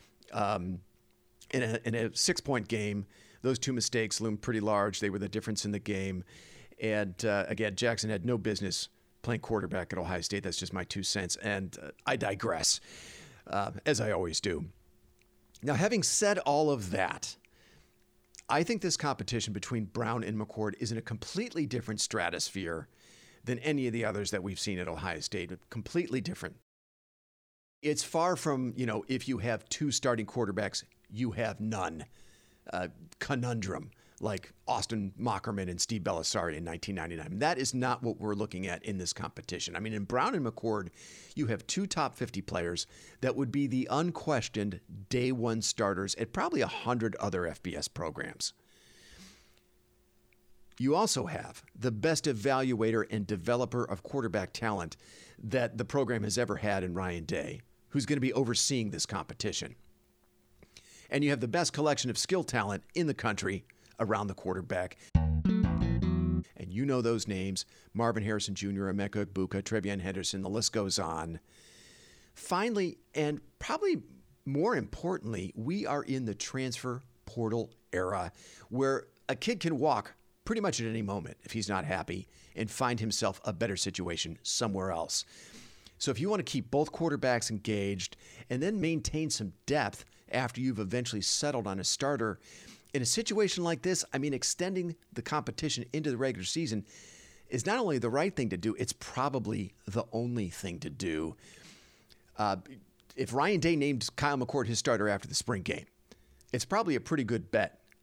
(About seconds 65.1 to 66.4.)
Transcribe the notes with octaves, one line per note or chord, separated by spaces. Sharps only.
D#2
F#3 A3
A1 E2
A#1 E3
E2 F#3